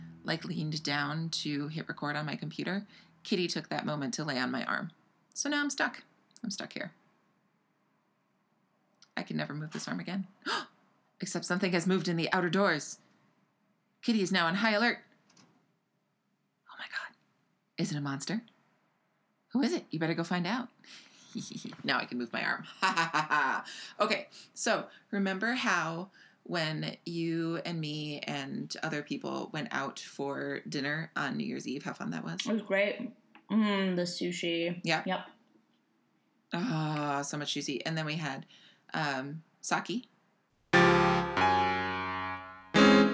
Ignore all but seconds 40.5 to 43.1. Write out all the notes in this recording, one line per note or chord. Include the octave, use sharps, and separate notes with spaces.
C#2 F3 G4 A6
F#2 G#5
E3 G#3 C4 C#4